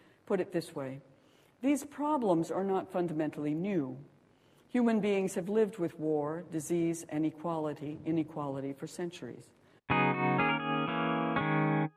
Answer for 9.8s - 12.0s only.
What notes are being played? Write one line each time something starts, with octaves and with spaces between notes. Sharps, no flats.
C#3 F#3 B3 D#4 G#4
F#4
D#3 A#3 C#4 G#4
A#4
G#4
E3 A#3 C#4
D#3 G#3 C#4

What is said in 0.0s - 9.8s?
put it this way These problems are not fundamentally new. Human beings have lived with war, disease, and equality, inequality for centuries.